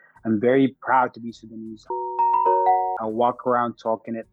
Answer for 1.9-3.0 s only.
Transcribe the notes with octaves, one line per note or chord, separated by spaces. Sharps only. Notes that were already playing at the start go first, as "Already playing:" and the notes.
Already playing: F#4 B4 A#5
A#5
B5
F#4 A#4 C#5 A#5
F#5